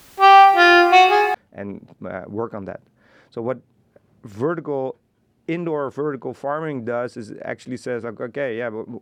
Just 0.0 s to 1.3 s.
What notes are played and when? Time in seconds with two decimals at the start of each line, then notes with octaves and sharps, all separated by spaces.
0.20 G4
0.56 F4
0.92 F#4
1.10 G#4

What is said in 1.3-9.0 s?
and uh, work on that. So what vertical indoor vertical farming does is actually says like, okay, yeah, but